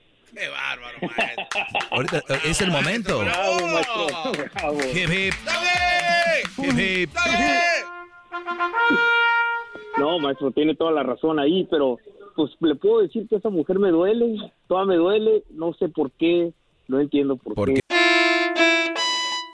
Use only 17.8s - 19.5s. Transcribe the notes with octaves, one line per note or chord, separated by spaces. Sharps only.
E4 F4
E4
B5